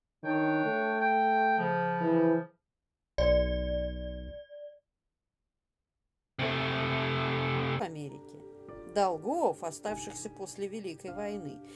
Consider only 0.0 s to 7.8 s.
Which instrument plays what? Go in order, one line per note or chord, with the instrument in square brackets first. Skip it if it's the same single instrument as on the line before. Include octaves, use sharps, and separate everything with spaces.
[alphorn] D#3 [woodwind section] D4 C#5 G5
[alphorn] A3
[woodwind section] G5
C#3 F3
[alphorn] E3
[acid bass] B1 [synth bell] D5
[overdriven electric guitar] C3 A3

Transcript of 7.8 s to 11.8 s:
Америке. Долгов, оставшихся после Великой войны,